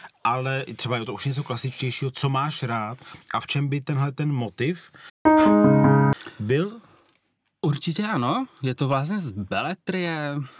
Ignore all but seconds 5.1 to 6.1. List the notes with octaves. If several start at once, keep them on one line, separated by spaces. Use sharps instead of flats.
D#4
G#3
C#3
C#3